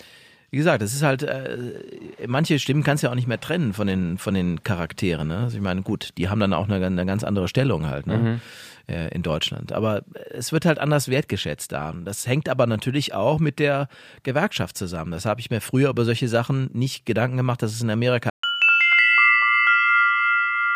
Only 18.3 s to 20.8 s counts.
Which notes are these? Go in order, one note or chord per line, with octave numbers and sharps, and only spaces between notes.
F6 F#7
E7
F6
C7
F6 C7
B6
D6
D6
F6